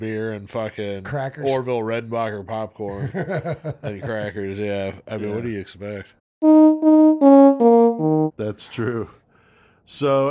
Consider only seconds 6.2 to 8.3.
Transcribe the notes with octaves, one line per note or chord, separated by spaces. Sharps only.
D#4
D#4
C#4
A#3
D#3